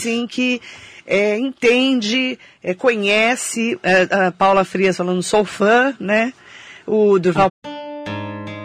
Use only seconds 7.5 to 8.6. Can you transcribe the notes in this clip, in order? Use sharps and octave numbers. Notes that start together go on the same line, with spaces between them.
D4
G#2
G#3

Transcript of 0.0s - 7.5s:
assim, que é, entende, é, conhece. É, a Paula Frias falando, sou fã, né? o Durval.